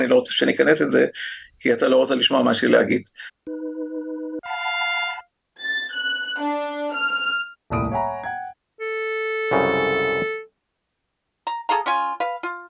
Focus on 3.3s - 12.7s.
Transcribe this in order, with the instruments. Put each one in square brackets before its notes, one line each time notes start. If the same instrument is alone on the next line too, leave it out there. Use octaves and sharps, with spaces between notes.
[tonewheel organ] D#4 B4
[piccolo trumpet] F5 [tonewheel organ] F#5 A5 B5
[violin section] A6
F#6
D4
F6
[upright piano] D#1 C2 A2 D#6 D7
C#5 E5 F#5 G#5 A#5 B5
F#5 G5 G#6
[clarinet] A4
[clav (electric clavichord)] C2 F#2 C#3
[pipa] A#5
G#4 A4 F5 A#5
C#4 F4 G#5
B4 F5
F4